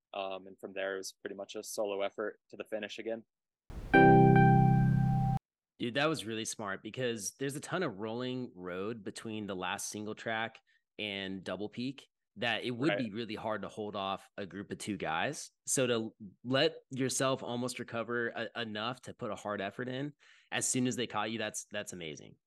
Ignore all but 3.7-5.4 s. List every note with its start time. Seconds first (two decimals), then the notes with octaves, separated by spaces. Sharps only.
3.94 C3 E3 G3 G5
4.36 G5